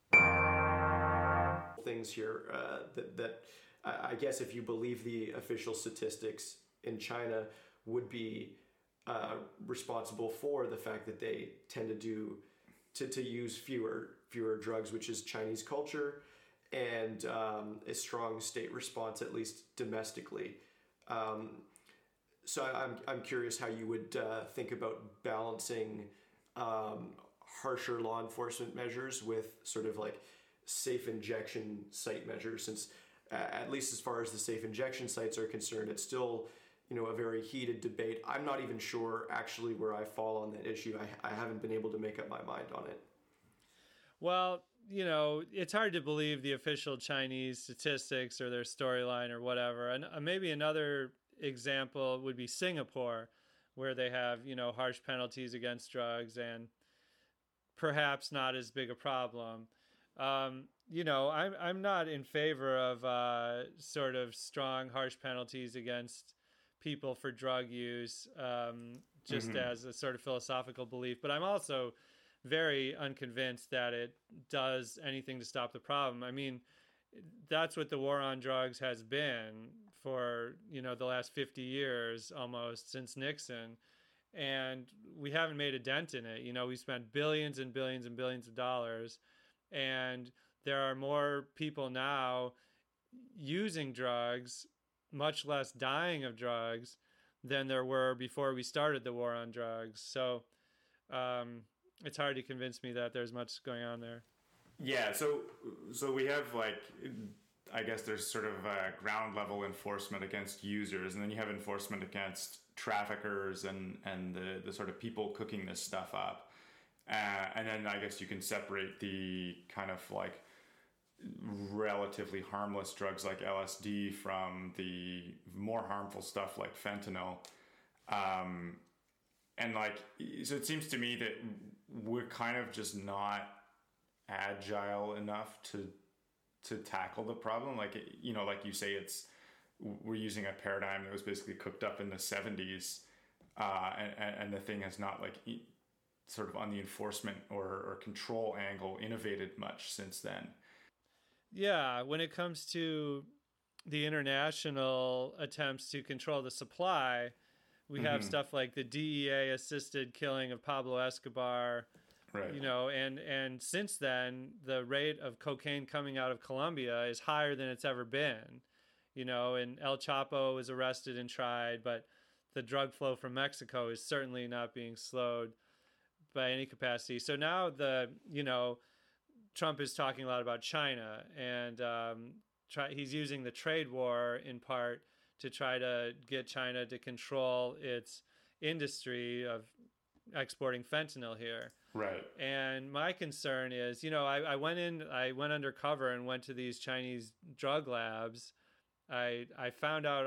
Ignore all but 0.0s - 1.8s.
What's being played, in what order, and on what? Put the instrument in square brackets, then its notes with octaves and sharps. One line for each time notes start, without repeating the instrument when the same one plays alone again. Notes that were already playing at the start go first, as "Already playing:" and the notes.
[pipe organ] F2 D#3 F3 [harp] D7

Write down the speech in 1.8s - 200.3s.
things here uh, that, that I guess if you believe the official statistics in China would be uh, responsible for the fact that they tend to do to, to use fewer fewer drugs, which is Chinese culture and um, a strong state response, at least domestically. Um, so I'm I'm curious how you would uh, think about balancing um, harsher law enforcement measures with sort of like safe injection site measures, since uh, at least as far as the safe injection sites are concerned, it's still you know a very heated debate. I'm not even sure actually where I fall on that issue. I I haven't been able to make up my mind on it. Well, you know, it's hard to believe the official Chinese statistics or their storyline or whatever. And uh, maybe another example would be Singapore, where they have you know harsh penalties against drugs and perhaps not as big a problem. Um, you know, I'm I'm not in favor of uh, sort of strong, harsh penalties against people for drug use, um, just mm-hmm. as a sort of philosophical belief. But I'm also very unconvinced that it does anything to stop the problem. I mean, that's what the war on drugs has been for you know the last 50 years almost since Nixon. And we haven't made a dent in it. You know we spent billions and billions and billions of dollars. And there are more people now using drugs much less dying of drugs than there were before we started the war on drugs. So um, it's hard to convince me that there's much going on there yeah, so so we have like I guess there's sort of a ground level enforcement against users, and then you have enforcement against traffickers and and the the sort of people cooking this stuff up. Uh, and then I guess you can separate the kind of like relatively harmless drugs like LSD from the more harmful stuff like fentanyl. Um, and like, so it seems to me that we're kind of just not agile enough to to tackle the problem like you know like you say it's we're using a paradigm that was basically cooked up in the 70s uh, and, and the thing has not like sort of on the enforcement or, or control angle innovated much since then yeah when it comes to the international attempts to control the supply we have mm-hmm. stuff like the DEA assisted killing of Pablo Escobar Right. You know, and and since then, the rate of cocaine coming out of Colombia is higher than it's ever been. You know, and El Chapo was arrested and tried, but the drug flow from Mexico is certainly not being slowed by any capacity. So now the you know, Trump is talking a lot about China, and um, try, he's using the trade war in part to try to get China to control its industry of exporting fentanyl here. Right. And my concern is, you know, I, I went in, I went undercover and went to these Chinese drug labs. I I found out